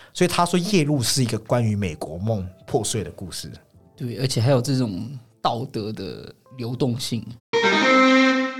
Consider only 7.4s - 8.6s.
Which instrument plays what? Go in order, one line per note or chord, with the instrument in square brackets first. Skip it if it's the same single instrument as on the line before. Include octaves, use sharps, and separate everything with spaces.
[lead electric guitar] A#4
G3
D#4
C4